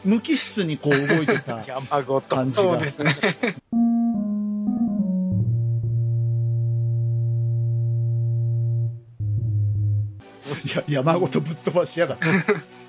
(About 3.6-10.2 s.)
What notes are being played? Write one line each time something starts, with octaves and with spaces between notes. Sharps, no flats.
A#3
G#3
B3
A#3
G#3
F#3
G#2
A#2
A#2
G#2
A#2
G#2
G#2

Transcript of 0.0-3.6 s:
無機質にこう動いてた 山ごと。感じが。そうですね。